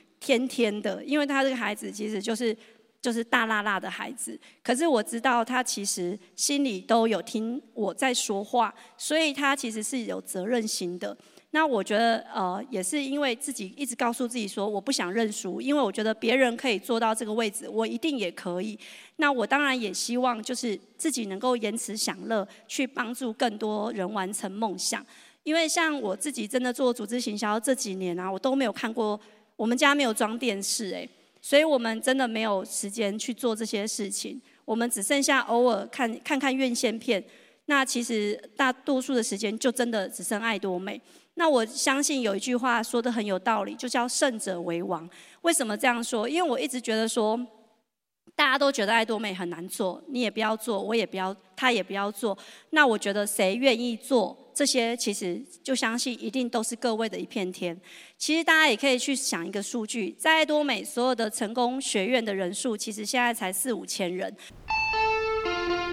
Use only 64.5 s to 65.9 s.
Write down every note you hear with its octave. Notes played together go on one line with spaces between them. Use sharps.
A5
A4
F4
F4